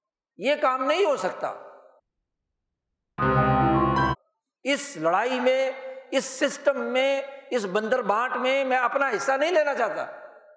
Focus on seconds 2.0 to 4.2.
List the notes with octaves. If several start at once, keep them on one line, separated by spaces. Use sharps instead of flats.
C#2 C3 C6 D#6 F#6
D#5 G5
E4
F4 C6 C#6
C2 B5 G6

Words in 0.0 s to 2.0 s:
یہ کام نہیں ہو سکتا۔